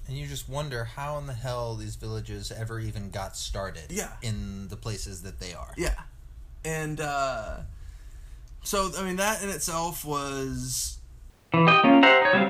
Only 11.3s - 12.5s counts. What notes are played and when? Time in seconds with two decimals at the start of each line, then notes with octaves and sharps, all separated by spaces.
11.54 E3
11.67 G4 D#5 G5
11.84 A#3 C#4 F4
12.03 G4 C5 E5 F#5 A#5
12.22 D#4 C#5
12.33 F#3 G3 C4 F5